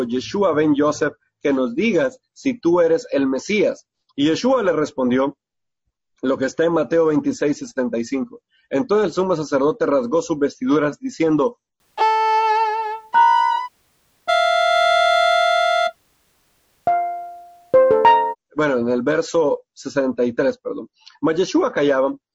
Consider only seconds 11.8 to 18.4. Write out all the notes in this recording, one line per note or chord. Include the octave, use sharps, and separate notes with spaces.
A4
A#5 B5 F#6
E5 F5
F5
C5
A4
A#5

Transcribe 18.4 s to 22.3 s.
bueno, en el verso 63, perdón, mas Yeshua callaba.